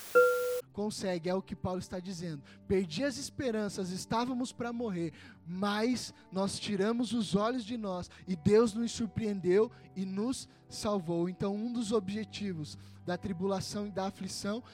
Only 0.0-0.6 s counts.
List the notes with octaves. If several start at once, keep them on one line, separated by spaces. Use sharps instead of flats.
B4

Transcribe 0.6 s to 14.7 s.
consegue. É o que Paulo está dizendo. Perdi as esperanças, estávamos para morrer, mas nós tiramos os olhos de nós e Deus nos surpreendeu e nos salvou. Então, um dos objetivos da tribulação e da aflição